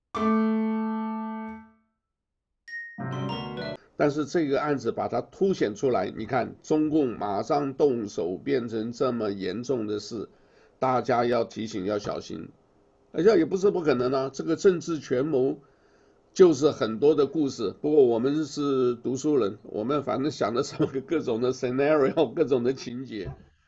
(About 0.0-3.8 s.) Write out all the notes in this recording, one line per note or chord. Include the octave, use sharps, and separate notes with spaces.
A3 D6
A#6
G#2 C3 F#3
C#3 G3 C6
D2 B3 F#4 A#4 A#5
B1 F#3 D4 B4 E5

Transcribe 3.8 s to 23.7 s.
但是这个案子把它凸显出来，你看中共马上动手变成这么严重的事。大家要提醒要小心，而且也不是不可能啊。这个政治权谋就是很多的故事。不过我们是读书人，我们反正想的什么各种的 scenario， 各种的情节。